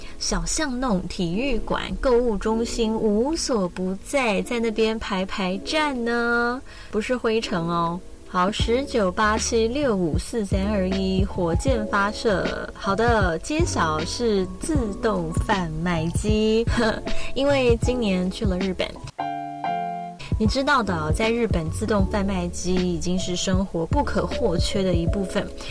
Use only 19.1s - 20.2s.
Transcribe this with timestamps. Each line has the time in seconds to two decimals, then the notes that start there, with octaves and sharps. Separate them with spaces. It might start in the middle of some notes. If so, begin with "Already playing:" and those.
19.18 D3 F5 G5
19.64 F3 A3 F5 G5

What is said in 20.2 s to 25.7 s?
你知道的，在日本自动贩卖机已经是生活不可或缺的一部分。